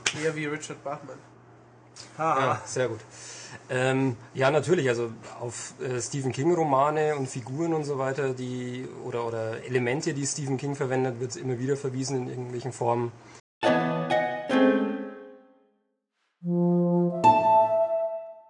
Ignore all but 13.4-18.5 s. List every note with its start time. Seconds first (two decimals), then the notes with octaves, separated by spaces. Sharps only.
13.63 E3 B3 C#5 D#5 F#5 A5
14.10 D#5 F#5 G#5
14.49 G#3 A3 C4 C#4
16.42 F3
17.11 E5
17.24 A5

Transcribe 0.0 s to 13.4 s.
Eher wie Richard Bachman. Ah, Ja, sehr gut. Ähm, ja, natürlich, also auf äh, Stephen King Romane und Figuren und so weiter, die oder oder Elemente, die Stephen King verwendet, wird immer wieder verwiesen in irgendwelchen Formen.